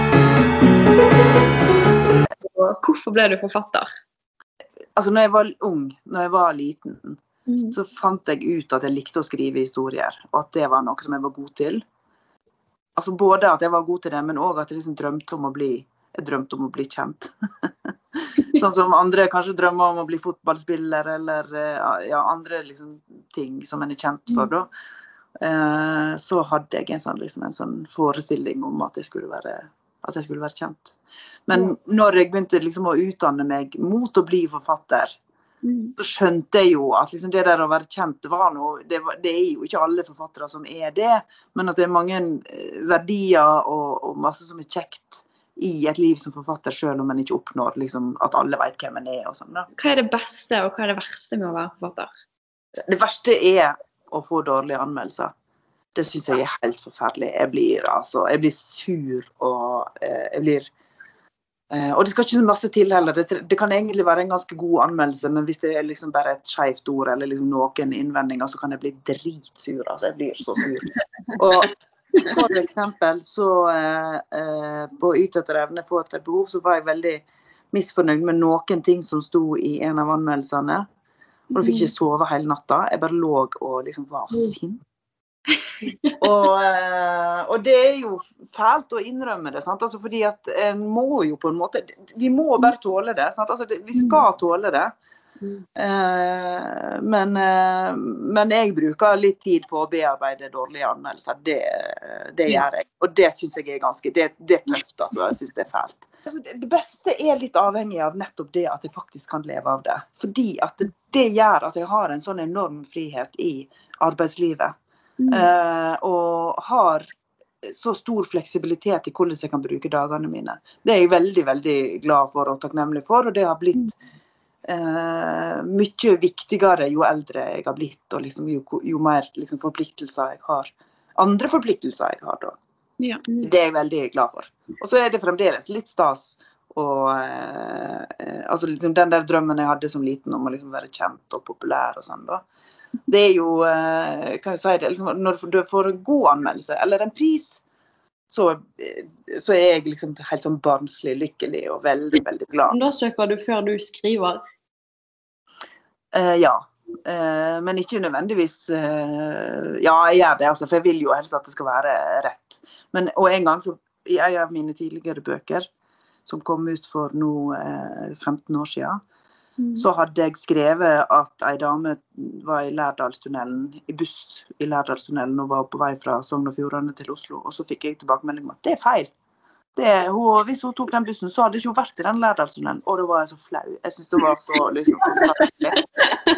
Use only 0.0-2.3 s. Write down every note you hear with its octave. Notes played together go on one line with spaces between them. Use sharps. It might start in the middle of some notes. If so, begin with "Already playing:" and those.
Already playing: D2 A4
C#3 E3
E2
B2 F#3
E2 G#4
B4
A4
C#3 E3
B4
C#2 B4
C#3 E3
F#4
D2 G#4
G#4
D3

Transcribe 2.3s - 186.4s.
Og hvorfor ble du forfatter? Altså, når jeg var ung, når jeg var liten, Mm. så fant jeg ut at jeg likte å skrive historier, og at det var noe som jeg var god til. Altså Både at jeg var god til det, men òg at jeg liksom drømte om å bli jeg drømte om å bli kjent. sånn som andre kanskje drømmer om å bli fotballspiller, eller eh, ja, andre liksom, ting som en er kjent for. da. Eh, så hadde jeg en sånn, liksom, en sånn forestilling om at jeg skulle være, jeg skulle være kjent. Men når jeg begynte liksom, å utdanne meg mot å bli forfatter. Så skjønte jeg jo at liksom det der å være kjent det var noe det, var, det er jo ikke alle forfattere som er det, men at det er mange eh, verdier og, og masse som er kjekt i et liv som forfatter, selv om en ikke oppnår liksom, at alle vet hvem en er. og sånn. Hva er det beste og hva er det verste med å være forfatter? Det verste er å få dårlige anmeldelser. Det syns jeg er helt forferdelig. Jeg blir, altså, jeg blir sur og eh, jeg blir Og det skal ikke så masse til heller. Det, det kan egentlig være en ganske god anmeldelse, men hvis det er liksom bare et skeivt ord eller liksom noen innvendinger, så kan jeg bli dritsur. Altså, jeg blir så sur. Og for eksempel så eh, eh, På Yt etter evne, få etter behov, så var jeg veldig misfornøyd med noen ting som sto i en av anmeldelsene. Og da fikk jeg ikke sove hele natta. Jeg bare lå og liksom var sint. og, eh, og det er jo fælt å innrømme det, sant? Altså fordi at en må jo på en måte Vi må bare tåle det. Sant? Altså det vi skal tåle det. Eh, men, eh, men jeg bruker litt tid på å bearbeide dårlige anmeldelser. Det, det gjør jeg. Og det syns jeg er ganske Det, det er tøft. Altså. Jeg syns det er fælt. Altså, det- beste er litt avhengig av nettopp det at jeg faktisk kan leve av det. Fordi at det, det gjør at jeg har en sånn enorm frihet i arbeidslivet. Eh, og har så stor fleksibilitet i hvordan jeg kan bruke dagene mine. Det er jeg veldig veldig glad for og takknemlig for, og det har blitt eh, mye viktigere jo eldre jeg har blitt, og liksom, jo, jo mer liksom, forpliktelser jeg har. Andre forpliktelser jeg har da. Ja. Det er jeg veldig glad for. Og så er det fremdeles litt stas og eh, eh, altså liksom Den der drømmen jeg hadde som liten om å liksom være kjent og populær og sånn, da. Det er jo eh, kan jeg si det, liksom, Når du får en god anmeldelse eller en pris, så, eh, så er jeg liksom helt sånn barnslig lykkelig og veldig, veldig glad. Søker du før du skriver. Eh, ja. Eh, men ikke nødvendigvis eh, Ja, jeg gjør det, altså, for jeg vil jo helst at det skal være rett. Men, og en gang så, i en av mine tidligere bøker, som kom ut for nå eh, 15 år siden, så hadde jeg skrevet at ei dame var i Lærdalstunnelen, i buss i Lærdalstunnelen og var på vei fra Sogn og Fjordane til Oslo. Og så fikk jeg tilbakemelding om at det er feil. Det, hun, hvis hun tok den bussen, så hadde ikke hun vært i den Lærdalstunnelen. Og da var jeg så flau. Jeg syns det var så liksom,